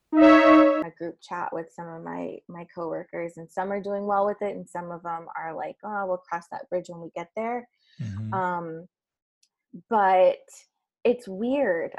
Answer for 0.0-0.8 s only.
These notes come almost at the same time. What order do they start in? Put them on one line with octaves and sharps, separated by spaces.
D#4 E5 C#5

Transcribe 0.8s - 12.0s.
a group chat with some of my my coworkers, and some are doing well with it, and some of them are like, "Oh, we'll cross that bridge when we get there." Mm-hmm. Um, but it's weird.